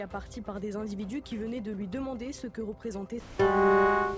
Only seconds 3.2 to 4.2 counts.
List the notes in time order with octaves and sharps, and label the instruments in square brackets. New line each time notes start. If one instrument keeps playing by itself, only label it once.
[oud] G3 [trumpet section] G#3 F#4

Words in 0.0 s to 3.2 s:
à partie par des individus qui venaient de lui demander ce que représentait